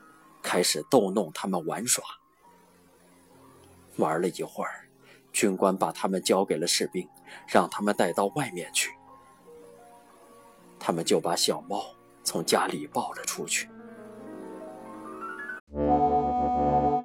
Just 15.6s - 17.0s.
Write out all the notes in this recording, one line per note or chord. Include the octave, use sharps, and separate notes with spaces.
D2
D3 B3
D2
D2
D2
D2
D3
D3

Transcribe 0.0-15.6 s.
开始逗弄他们玩耍。玩了一会儿，军官把他们交给了士兵，让他们带到外面去。他们就把小猫从家里抱了出去。